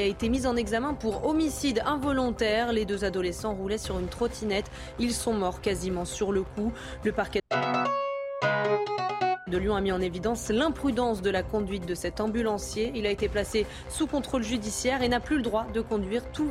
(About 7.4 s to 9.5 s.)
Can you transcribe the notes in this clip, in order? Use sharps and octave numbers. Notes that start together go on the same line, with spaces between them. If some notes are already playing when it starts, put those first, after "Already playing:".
C#3 F#3 B3 E5
E5
E5
C#5
C#3 G#3 D#4 B4
G#4
G#4
F#4
G#4
F#4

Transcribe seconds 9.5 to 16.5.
de Lyon a mis en évidence l'imprudence de la conduite de cet ambulancier. Il a été placé sous contrôle judiciaire et n'a plus le droit de conduire tout